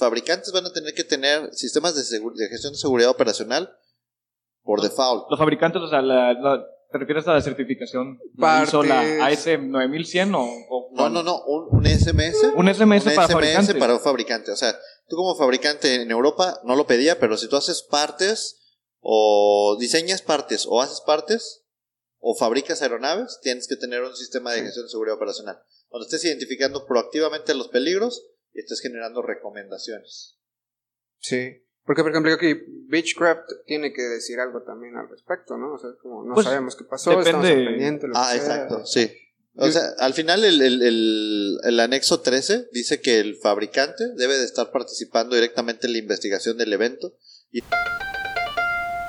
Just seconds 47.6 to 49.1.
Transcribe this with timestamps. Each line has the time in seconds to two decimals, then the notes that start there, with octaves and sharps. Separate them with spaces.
47.72 F5
47.86 F5
48.00 G5
48.14 G5
48.25 G5
48.36 F5
48.46 D5
48.57 F5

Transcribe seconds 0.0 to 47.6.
fabricantes van a tener que tener sistemas de, gestión de seguridad operacional por default. Los fabricantes, o sea, la- la- ¿te refieres a la certificación? ¿La hizo la Partes. AS 9100 o, o No, no, no, un, un SMS. Un SMS un para SMS para un fabricante. O sea, tú como fabricante en Europa no lo pedía, pero si tú haces partes o diseñas partes o haces partes o fabricas aeronaves, tienes que tener un sistema de gestión de seguridad operacional. Donde estés identificando proactivamente los peligros y estés generando recomendaciones. Sí. Porque, por ejemplo, creo que Beechcraft tiene que decir algo también al respecto, ¿no? O sea, como no Pues, sabemos qué pasó, depende- estamos al pendiente, lo que Ah, sea. exacto, sí. O sea, al final el, el, el, el anexo 13 dice que el fabricante debe de estar participando directamente en la investigación del evento y